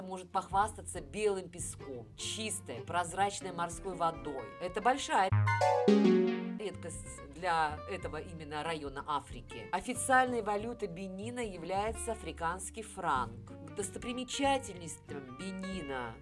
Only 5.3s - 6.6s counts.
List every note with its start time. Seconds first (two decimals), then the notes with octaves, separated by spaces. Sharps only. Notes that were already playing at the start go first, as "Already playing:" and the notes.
5.32 G#2
5.46 A#5 C6 F#6 A6 C7
5.61 B4 C#5 D5 F#5 G#5 A5
5.88 G#3 C#4 G4 G#4
6.04 F#3 A#3 F#4
6.27 F#3 A#3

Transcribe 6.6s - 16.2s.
редкость для этого именно района Африки. Официальной валютой Бенина является африканский франк достопримечательностям Бенина.